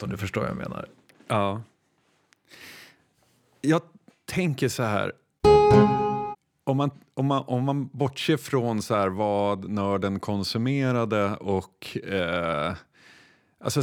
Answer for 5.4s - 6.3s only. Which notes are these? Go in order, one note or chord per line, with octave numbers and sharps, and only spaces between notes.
D2 G#4
C3 G#3